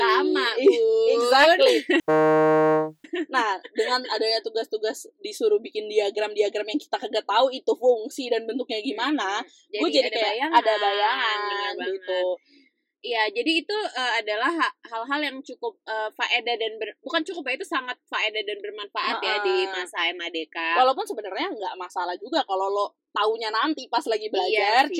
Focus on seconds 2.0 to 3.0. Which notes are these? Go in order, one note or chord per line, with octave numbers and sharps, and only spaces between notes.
D#3